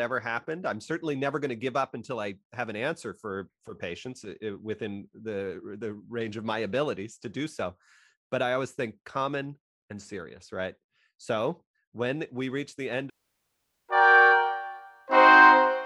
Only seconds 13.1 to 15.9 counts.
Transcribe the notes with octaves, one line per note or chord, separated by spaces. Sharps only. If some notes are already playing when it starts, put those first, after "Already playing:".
F#4 A#4 D5 G5
C4 D#4 F#4 C5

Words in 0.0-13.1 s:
ever happened. I'm certainly never going to give up until i have an answer for for patients uh, uh, within the the range of my abilities to do so but i always think common and serious right so when we reach the end